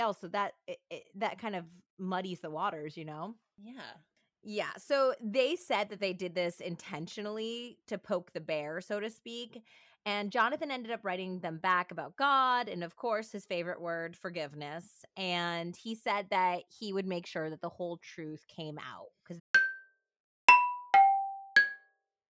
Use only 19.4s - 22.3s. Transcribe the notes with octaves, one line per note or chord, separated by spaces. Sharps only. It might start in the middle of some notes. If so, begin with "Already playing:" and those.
G6
B5
G5
G#6